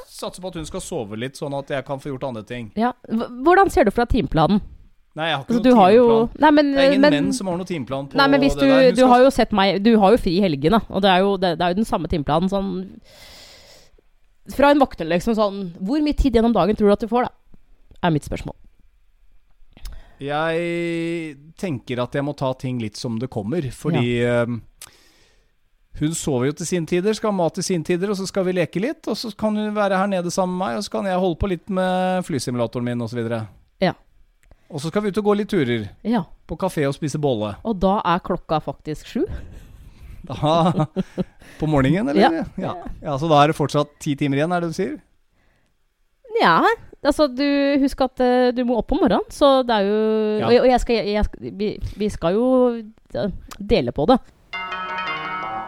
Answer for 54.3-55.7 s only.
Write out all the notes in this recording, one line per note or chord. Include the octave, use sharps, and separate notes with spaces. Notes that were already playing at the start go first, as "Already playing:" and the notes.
F#3 F5
F#3 D#5
F#3 C#5
D#5
D#3 F5
F#5
F#3
A2